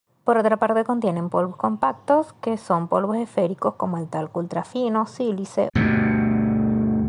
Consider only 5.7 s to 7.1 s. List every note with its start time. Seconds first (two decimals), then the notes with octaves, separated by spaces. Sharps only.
5.75 D2 G2 B2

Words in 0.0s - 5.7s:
Por otra parte, contienen polvos compactos, que son polvos esféricos como el talco ultrafino, sílice,